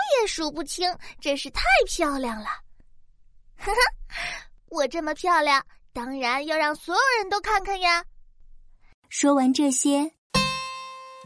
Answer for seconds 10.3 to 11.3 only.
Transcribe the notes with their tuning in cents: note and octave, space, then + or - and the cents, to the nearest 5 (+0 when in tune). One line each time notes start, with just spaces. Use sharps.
C5 +0 A#5 -30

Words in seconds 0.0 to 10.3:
也数不清，真是太漂亮了。哈哈，我这么漂亮，当然要让所有人都看看呀。说完这些，